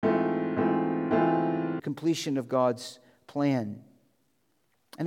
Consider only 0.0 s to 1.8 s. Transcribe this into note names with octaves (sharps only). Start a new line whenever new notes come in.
G#2 E3 A3 C4 F4
G#2 E3 A3 C4 F4
G#2 E3 A3 C4 F4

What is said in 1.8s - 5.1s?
completion of God's plan. And